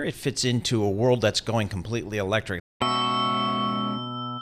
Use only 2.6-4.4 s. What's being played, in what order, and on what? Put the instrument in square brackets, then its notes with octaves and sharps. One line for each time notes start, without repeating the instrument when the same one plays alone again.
[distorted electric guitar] C#2 E5 [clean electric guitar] B2 [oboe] C#6 [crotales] E6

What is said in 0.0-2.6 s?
it fits into a world that's going completely electric.